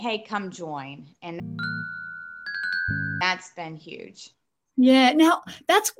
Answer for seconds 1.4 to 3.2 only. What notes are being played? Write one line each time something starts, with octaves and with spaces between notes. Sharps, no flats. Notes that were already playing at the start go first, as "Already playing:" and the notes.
Already playing: A2 E3 G3 A#3
F6
F#6
G#6
G6
F#6
G6
G#2 D#3 G#3 C#4